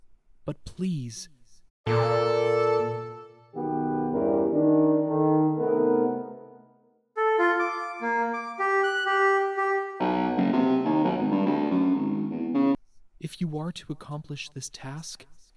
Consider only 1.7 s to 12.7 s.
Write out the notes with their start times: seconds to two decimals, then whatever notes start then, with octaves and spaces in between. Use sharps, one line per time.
1.87 A#2 A4 D5
3.55 B1 D#3 B3 F#4 G4
4.12 E2 G2 E3 G3 C#4 A#4
4.52 D#3 D4 D#4
5.07 D#3 A4
5.58 C3 A3 B3 D#4 A#4
7.17 A4
7.39 F4
7.59 D6
8.01 A#3
8.33 D6
8.59 G4
8.84 F#6
9.06 G4
9.57 G4
10.00 B1
10.37 F#1
10.53 C3
10.85 D#2
11.04 B1
11.17 G#1
11.31 G2
11.46 D2
11.71 F#2
11.95 G#1
12.30 E2
12.54 C#3